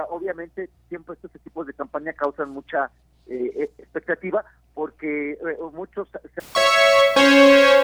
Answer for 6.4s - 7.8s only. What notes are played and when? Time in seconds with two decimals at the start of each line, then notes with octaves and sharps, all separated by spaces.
6.55 C#5 E5 C#6
7.16 C#4 C5 C#5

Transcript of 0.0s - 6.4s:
obviamente, siempre estos tipos de campaña causan mucha eh, expectativa porque eh, muchos se